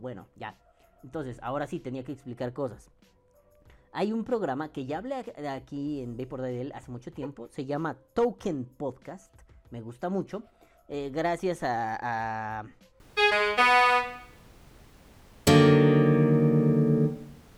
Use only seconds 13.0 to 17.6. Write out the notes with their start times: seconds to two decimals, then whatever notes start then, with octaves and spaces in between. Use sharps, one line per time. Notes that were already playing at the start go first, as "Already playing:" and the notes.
13.17 G#4
13.30 G#3
13.58 B3
15.47 D3 D#3 F#3 A#3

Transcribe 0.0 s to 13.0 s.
Bueno, ya. Entonces, ahora sí tenía que explicar cosas. Hay un programa que ya hablé aquí en Bay por él hace mucho tiempo. Se llama Token Podcast. Me gusta mucho. Eh, gracias a,